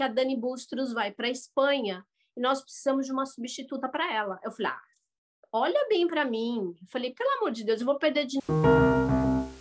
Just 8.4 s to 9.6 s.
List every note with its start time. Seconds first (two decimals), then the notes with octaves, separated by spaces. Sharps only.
8.49 D#3
8.63 C2 A#4
8.78 C2
8.93 C2
9.09 C2
9.24 C2